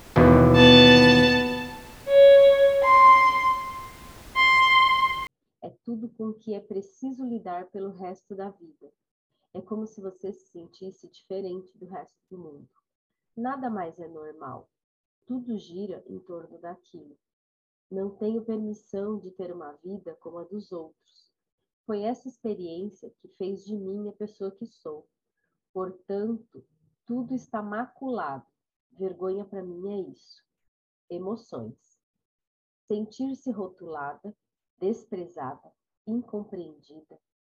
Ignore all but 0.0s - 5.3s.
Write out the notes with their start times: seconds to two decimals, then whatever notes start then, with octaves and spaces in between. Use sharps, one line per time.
0.16 D#2 B2 E3
0.55 B3 A5
2.08 C#5
2.83 C6
4.36 C6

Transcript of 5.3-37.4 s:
é tudo com que é preciso lidar pelo resto da vida. É como se você se sentisse diferente do resto do mundo. Nada mais é normal. Tudo gira em torno daquilo. Não tenho permissão de ter uma vida como a dos outros foi essa experiência que fez de mim a pessoa que sou. Portanto, tudo está maculado. Vergonha para mim é isso. Emoções. Sentir-se rotulada, desprezada, incompreendida,